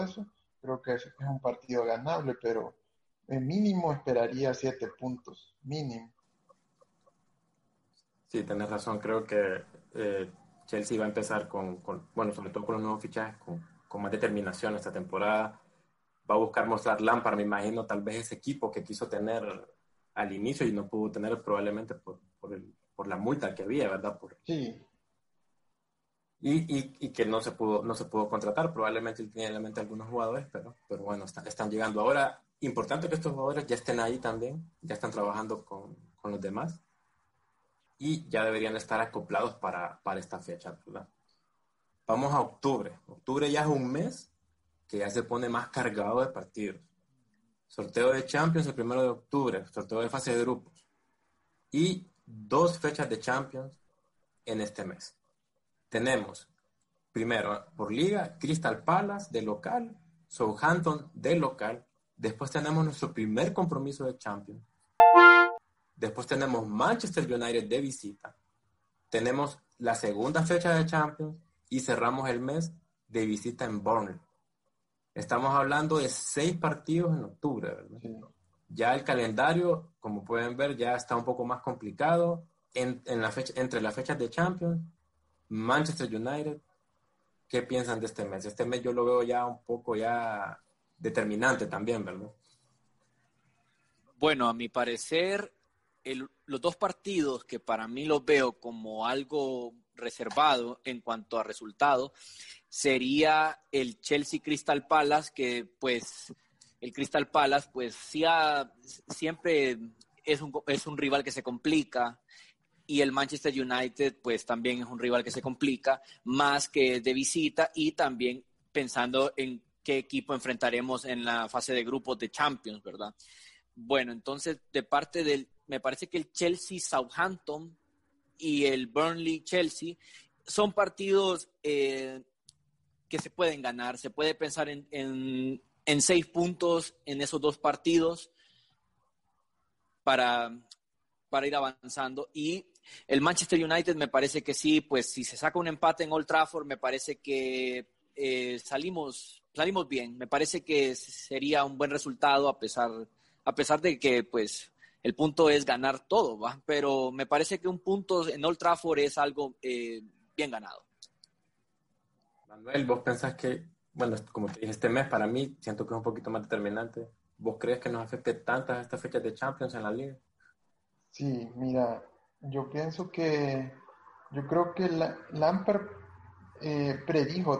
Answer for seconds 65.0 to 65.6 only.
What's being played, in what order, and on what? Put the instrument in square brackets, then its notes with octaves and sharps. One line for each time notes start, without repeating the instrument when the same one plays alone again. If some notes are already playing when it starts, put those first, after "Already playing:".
Already playing: [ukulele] A#4 F5 A5
[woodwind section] F4